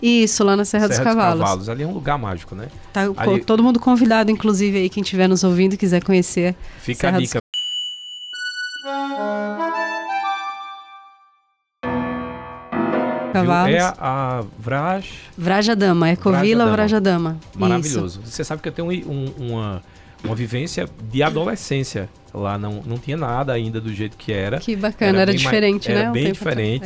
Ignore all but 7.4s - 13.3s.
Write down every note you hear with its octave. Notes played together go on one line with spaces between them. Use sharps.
F#7
F#6
C#4
G#3
E4
A5
G5
D6
B1 E2
A1 A#2 E3
B3 C4 F4 A#4 B4 D#5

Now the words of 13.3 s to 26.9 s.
dos Cavalos. Viu? É a, Vraj... Vrajadama, Ecovila Vrajadama. Maravilhoso. Isso. Você sabe que eu tenho um, uma, uma vivência de adolescência lá não, não tinha nada ainda do jeito que era. Que bacana, era, era diferente, mais, né? Era bem diferente.